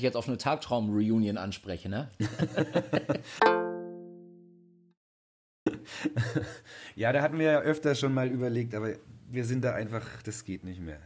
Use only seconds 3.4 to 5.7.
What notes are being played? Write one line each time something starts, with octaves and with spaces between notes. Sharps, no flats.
F3 A3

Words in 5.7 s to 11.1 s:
ja, da hatten wir ja öfter schon mal überlegt, aber wir sind da einfach, das geht nicht mehr.